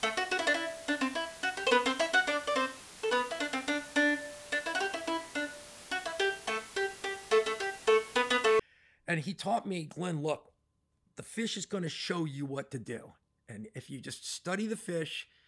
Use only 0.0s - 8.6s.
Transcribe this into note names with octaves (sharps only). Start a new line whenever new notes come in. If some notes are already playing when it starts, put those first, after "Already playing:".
A3 A4
F#4
F#4
E4
D4
E4
D4
C4
E4
F#4
G4
C5
B3 B4
C4 C5
E4 E5
F#4 F#5
D4 D5
D5
C4 C5
A4
B3 B4
E4
D4
C4
D4
D4
D4
E4
F#4
G4
E4
E4
D4
F#4
E4
G4
A3 A4
G4
G4
A3 A4
A3 A4
G4
A3 A4
B3 B4
B3 B4
A3 A4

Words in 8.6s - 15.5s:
And he taught me, Glenn, look, the fish is going to show you what to do. And if you just study the fish,